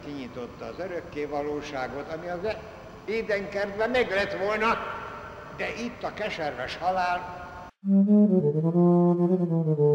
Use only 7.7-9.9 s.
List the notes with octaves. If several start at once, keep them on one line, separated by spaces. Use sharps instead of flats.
G3
G#3
F#3
D3
D#3
E3
F3
F3
F#3
F3
E3
D#3
D3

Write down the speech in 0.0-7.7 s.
kinyitotta az örökké valóságot, ami az édenkertben meg lett volna, de itt a keserves halál